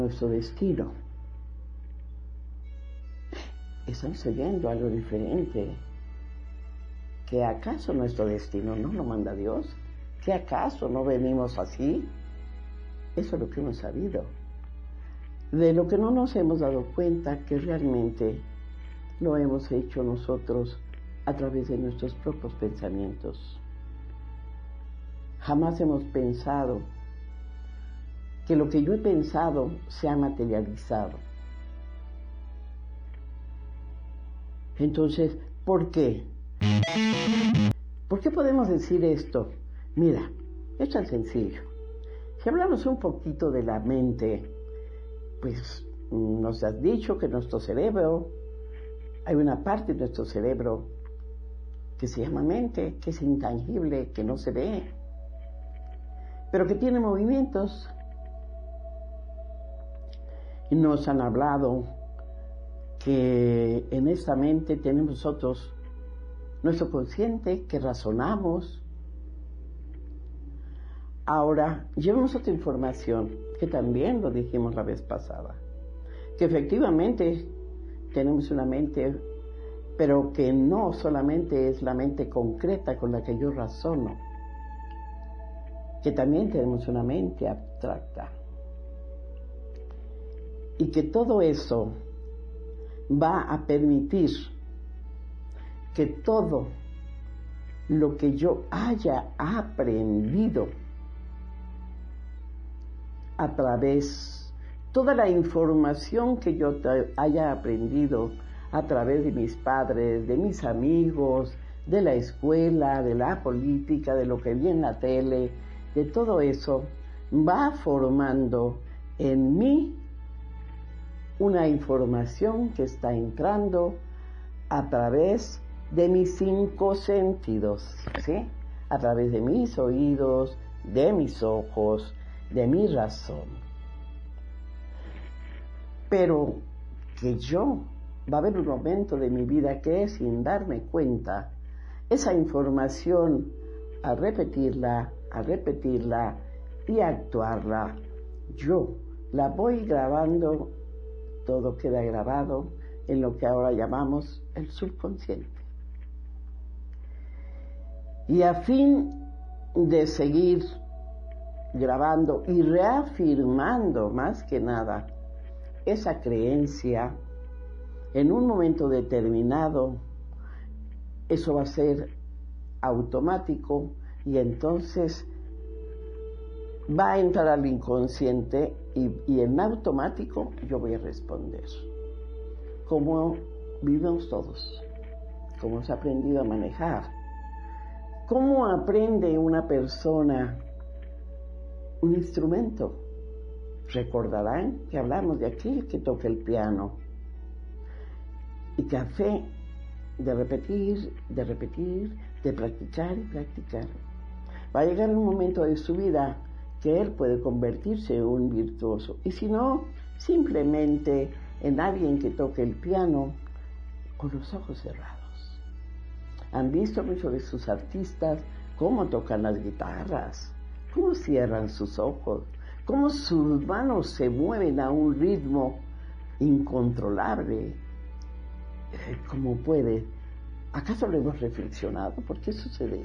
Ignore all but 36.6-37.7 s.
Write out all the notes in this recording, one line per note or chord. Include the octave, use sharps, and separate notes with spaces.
G#2
E5 G#5
A3
F4 B4
A3 A#3
D2 G#2